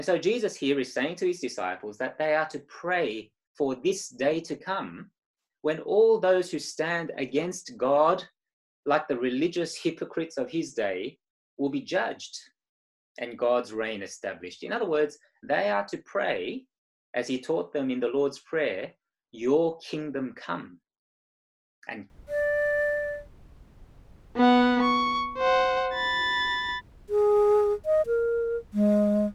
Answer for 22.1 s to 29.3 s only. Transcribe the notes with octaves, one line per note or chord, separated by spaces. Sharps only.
D5
B3 F#5
C#6
C5 F#5
B5 A6
G#4
D#5
A#4
G#3